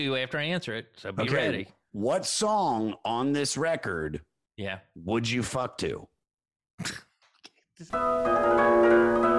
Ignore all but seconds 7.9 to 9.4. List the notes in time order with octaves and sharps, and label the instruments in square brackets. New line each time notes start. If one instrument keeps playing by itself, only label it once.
[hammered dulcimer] B3 E5
A#2 D#5
G#4
A#4
B4
A#2 C#5
A#4
A#2 B4
D#5
B3 E5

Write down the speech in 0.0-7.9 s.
you after I answer it. So be okay. ready. What song on this record Yeah. would you fuck to? This